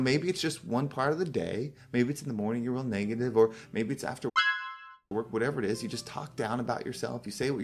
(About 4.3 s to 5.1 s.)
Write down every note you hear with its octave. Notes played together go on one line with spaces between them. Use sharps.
C6 E6 F#6 G#6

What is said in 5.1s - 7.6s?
work, whatever it is. You just talk down about yourself. You say what